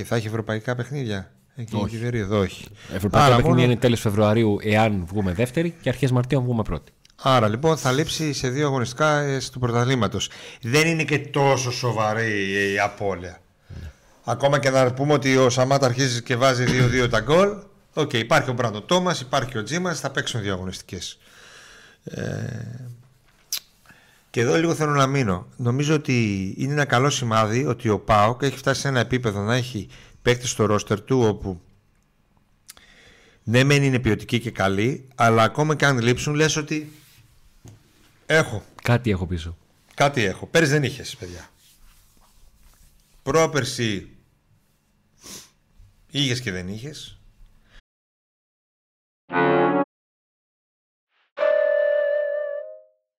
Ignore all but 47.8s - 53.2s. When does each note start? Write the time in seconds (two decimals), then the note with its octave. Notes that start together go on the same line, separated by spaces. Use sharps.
49.31 F2 D3 F#3 C#4
51.39 C5 D5 D#5